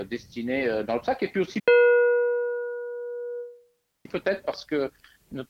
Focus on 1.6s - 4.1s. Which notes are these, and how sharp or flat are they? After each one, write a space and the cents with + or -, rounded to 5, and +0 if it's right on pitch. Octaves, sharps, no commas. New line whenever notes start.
B4 -40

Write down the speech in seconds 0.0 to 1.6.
destiné dans l'obstacle. Et puis aussi